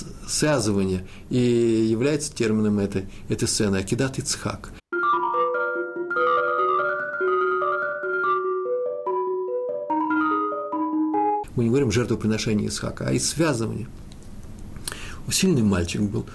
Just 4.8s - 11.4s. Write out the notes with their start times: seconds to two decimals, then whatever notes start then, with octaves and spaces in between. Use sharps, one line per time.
4.92 F4 F6
5.03 D6
5.13 F4 B5
5.23 A#5
5.34 B4 D6
5.54 D5 F6
5.75 F4
5.96 F4
6.11 F6
6.16 B4 D#6
6.27 D6
6.37 D5 F6
6.48 D#6
6.58 F#4 D#6
6.68 D6
6.79 D5 F6
6.89 F#6
7.00 D5 F#6
7.13 F6
7.20 F#4
7.28 D#6
7.41 F#4 F6
7.51 D#6
7.61 D5 D6
7.72 F6
7.82 D5 F#6
8.03 F#4 F6
8.13 F6
8.24 F#4 D6
8.44 F#4
8.65 B4
8.86 D5
9.06 F#4 B5
9.27 F#4
9.48 B4
9.69 D5
9.90 D#4 A#5
10.00 B5
10.10 D#4 F6
10.21 D#6
10.31 G#4
10.52 D5
10.72 D#4 B5
10.93 D#4
11.14 G#4 G#5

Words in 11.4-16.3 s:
Мы не говорим жертвоприношение Ицхака, а и связывание. Сильный мальчик был.